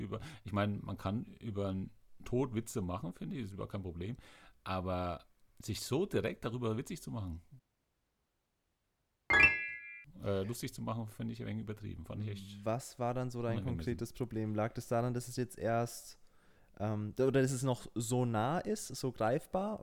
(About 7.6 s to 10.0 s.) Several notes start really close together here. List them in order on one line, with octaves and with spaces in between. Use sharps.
C7 G#6 B6 D7 E7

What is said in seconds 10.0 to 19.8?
äh, lustig zu machen, finde ich ein wenig übertrieben. Fand ich echt. Was war dann so dein konkretes Problem? Lag es daran, dass es jetzt erst ähm, oder dass es noch so nah ist, so greifbar?